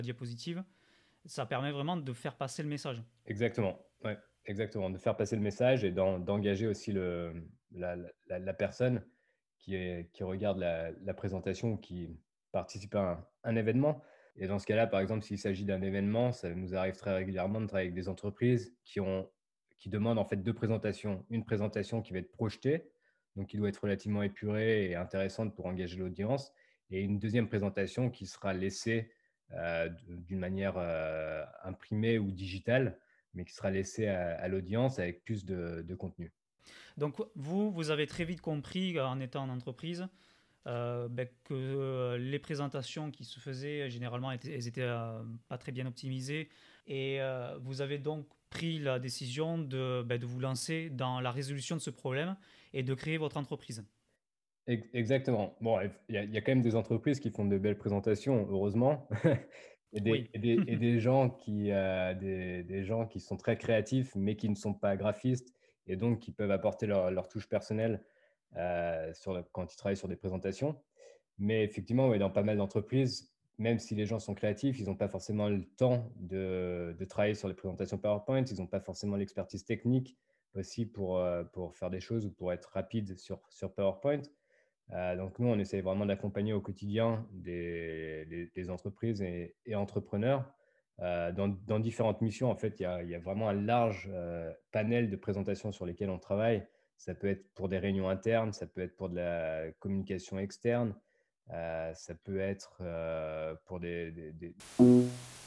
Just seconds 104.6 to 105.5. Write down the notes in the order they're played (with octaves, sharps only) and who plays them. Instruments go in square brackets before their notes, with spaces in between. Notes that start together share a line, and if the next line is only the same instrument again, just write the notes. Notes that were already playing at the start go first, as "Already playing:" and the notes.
[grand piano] B2